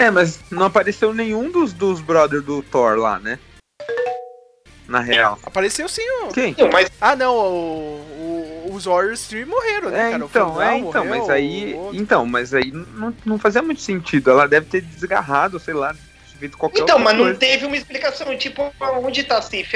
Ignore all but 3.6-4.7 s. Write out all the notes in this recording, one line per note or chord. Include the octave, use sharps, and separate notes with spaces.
D5
A#4
B4
F#5